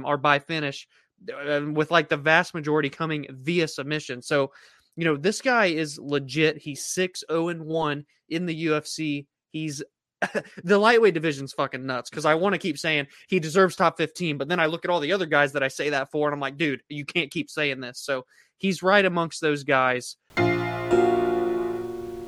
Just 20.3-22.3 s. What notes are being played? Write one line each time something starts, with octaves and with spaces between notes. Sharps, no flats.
A#1 F4 C7
A#2 F#4 F5